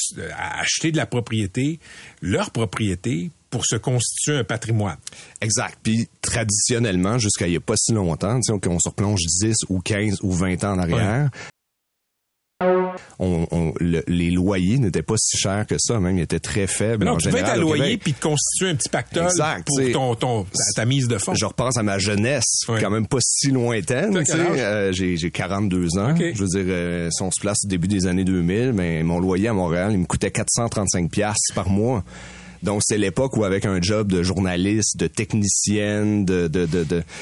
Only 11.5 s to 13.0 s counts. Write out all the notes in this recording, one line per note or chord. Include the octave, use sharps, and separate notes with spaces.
F#3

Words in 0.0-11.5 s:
à acheter de la propriété, leur propriété, pour se constituer un patrimoine. Exact. Puis traditionnellement, jusqu'à il n'y a pas si longtemps, tu sais, qu'on se replonge 10 ou 15 ou 20 ans en arrière,